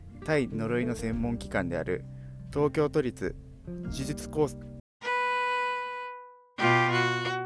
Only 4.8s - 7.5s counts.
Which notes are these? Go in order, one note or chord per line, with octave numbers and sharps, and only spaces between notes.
B4
B2 F4 G4
F#4